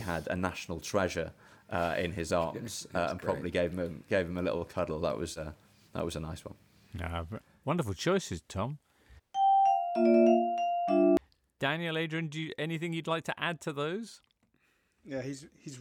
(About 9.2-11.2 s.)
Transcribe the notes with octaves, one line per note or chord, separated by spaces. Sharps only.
G5
F5
A#3 F4 E5
D5
E5
F5
F5
G3 D4 F4 E5